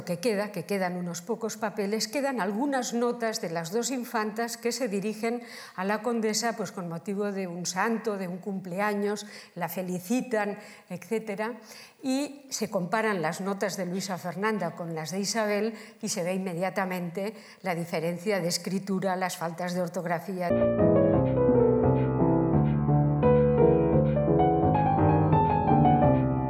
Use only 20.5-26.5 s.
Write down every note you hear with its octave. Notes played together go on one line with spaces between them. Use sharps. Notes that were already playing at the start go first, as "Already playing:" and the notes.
Already playing: A#1 D5
D5
G#2 E3 D#5
C#5
C2 C5
B4
B2
A#4
A4
C2
C3 E3
D2
D3
D2 B4
C#3 E3 A#4
D2 C5
D5
C#3 E3
F#5
G#1 F#5
G#5
G5
G2 D#3
G#5
E1 A5
G#5
D#2 D3 G5
F#5
C2 D5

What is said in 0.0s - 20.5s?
que queda, que quedan unos pocos papeles, quedan algunas notas de las dos infantas que se dirigen a la condesa pues con motivo de un santo, de un cumpleaños, la felicitan, etcétera y se comparan las notas de Luisa Fernanda con las de Isabel y se ve inmediatamente la diferencia de escritura, las faltas de ortografía